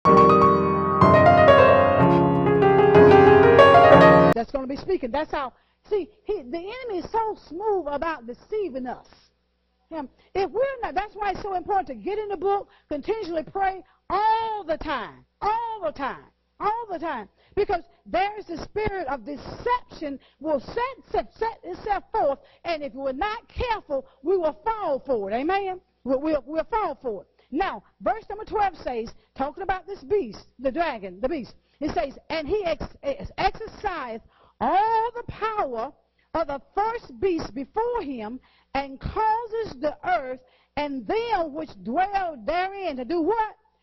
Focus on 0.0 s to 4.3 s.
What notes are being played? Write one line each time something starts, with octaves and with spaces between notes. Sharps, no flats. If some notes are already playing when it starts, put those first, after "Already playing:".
F2 D#3 G3 C#6
C#6
D#6
C#6
G1 F2 C3 G3 C6
D#5
F5
D#5
C#5
C5
C#5
C#2 C#3 F3
G#4
G4
G#4
G1 F2 C#3 F3 G#4
G4
G#4
A#4
C#5
F5
D#5
D#2 C#3 F3 C#5
D#5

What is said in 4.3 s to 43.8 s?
That's going to be speaking. That's how, see, he, the enemy is so smooth about deceiving us. Him. If we're not, that's why it's so important to get in the book, continually pray all the time, all the time, all the time. Because there's the spirit of deception will set, set, set itself forth, and if we're not careful, we will fall for it. Amen? We'll, we'll, we'll fall for it. Now, verse number 12 says, talking about this beast, the dragon, the beast, it says, and he ex- exercised all the power of the first beast before him and causes the earth and them which dwell therein to do what?